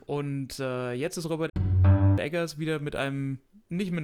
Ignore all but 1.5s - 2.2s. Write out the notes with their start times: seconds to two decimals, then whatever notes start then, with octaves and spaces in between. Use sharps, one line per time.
1.56 F#2
1.84 G2